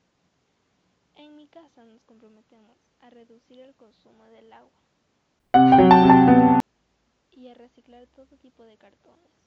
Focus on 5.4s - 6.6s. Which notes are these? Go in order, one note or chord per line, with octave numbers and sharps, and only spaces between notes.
C3 F#5
G5
F#3
A5
C3
A5
B3